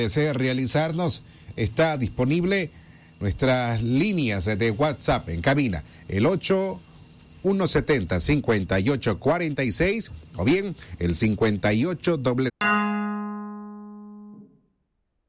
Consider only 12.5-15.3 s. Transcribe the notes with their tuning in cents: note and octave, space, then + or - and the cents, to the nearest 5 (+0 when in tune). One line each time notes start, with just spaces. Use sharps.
G#3 +0 F5 -25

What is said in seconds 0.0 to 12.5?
desee realizarnos, está disponible nuestras líneas de WhatsApp en cabina, el 8 170 5846 o bien el 58